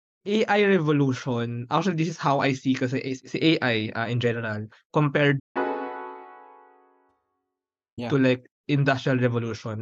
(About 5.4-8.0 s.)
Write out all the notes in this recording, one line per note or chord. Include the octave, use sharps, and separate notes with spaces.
C#4 D#4 F#4 G#4 A4 B4